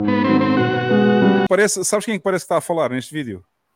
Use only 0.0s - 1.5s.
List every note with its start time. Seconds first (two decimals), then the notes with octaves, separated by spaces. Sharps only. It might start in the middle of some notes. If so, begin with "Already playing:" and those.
Already playing: G#2
0.08 B3
0.24 D#3 F#3 A3 C4
0.41 C4
0.57 B2 F#4
0.89 G#3 B3
1.22 G3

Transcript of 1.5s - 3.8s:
parece. Sabes quem é parece que está a falar neste vídeo?